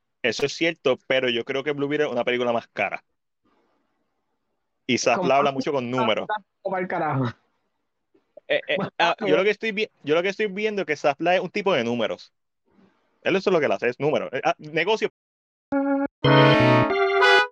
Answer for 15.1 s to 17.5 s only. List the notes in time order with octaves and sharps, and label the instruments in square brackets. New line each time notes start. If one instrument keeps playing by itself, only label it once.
[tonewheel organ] C#4
[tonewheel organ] C#3 B4 C6 [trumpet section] A3 C#4 D#4
[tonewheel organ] B2
G4 F5
[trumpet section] G#4 B4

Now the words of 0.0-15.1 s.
Eso es cierto, pero yo creo que Blue Beetle es una película más cara. Y Zapla habla mucho con números. Eh, eh, ah, yo, lo que estoy yo lo que estoy viendo es que Zapla es un tipo de números. Él eso es lo que le hace, es números. Eh, ah, negocio,